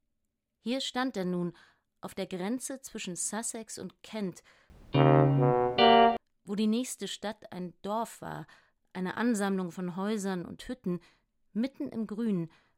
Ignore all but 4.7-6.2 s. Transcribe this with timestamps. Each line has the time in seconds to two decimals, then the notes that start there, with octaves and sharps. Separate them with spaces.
4.94 D#2 C#3
5.38 B2
5.78 A#3 G4 D5 F#5